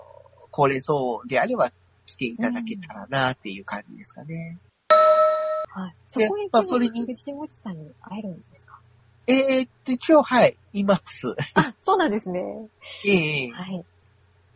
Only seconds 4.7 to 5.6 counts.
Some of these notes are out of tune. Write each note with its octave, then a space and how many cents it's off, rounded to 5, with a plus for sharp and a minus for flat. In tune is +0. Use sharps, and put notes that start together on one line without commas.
D#5 +0 E6 -15